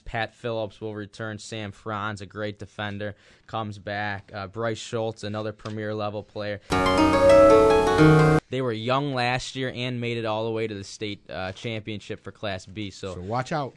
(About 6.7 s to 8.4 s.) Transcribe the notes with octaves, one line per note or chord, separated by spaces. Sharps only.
F#2
C6
D#4
C#5
E5
A3
G#5
F#4
D#3
C5